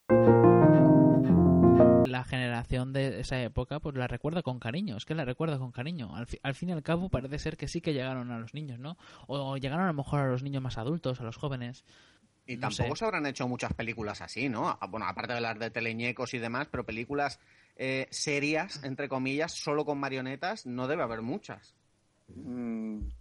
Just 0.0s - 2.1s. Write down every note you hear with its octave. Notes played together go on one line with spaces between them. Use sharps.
A#2 C5
A#2 A#4
F3 F4
D#3 D#4
C3
D#4
C3
C3
F2
F4
C3
A#2 F4
A#3 D#5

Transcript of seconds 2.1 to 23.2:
generación de esa época pues la recuerda con cariño, es que la recuerda con cariño. Al, fi- al fin y al cabo parece ser que sí que llegaron a los niños, ¿no? O, llegaron a lo mejor a los niños más adultos, a los jóvenes. Y No tampoco sé. se habrán hecho muchas películas así, ¿no? Bueno, aparte de las de teleñecos y demás, pero películas eh, serias, entre comillas, solo con marionetas, no debe haber muchas. Mm,